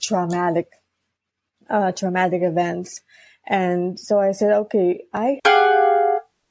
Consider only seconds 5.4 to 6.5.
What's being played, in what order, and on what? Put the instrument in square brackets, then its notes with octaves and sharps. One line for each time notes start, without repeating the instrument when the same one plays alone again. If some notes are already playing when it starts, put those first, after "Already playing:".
[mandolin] G4 G#4 F5 F#5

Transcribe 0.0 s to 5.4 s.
traumatic uh, traumatic events. And so I said, okay, I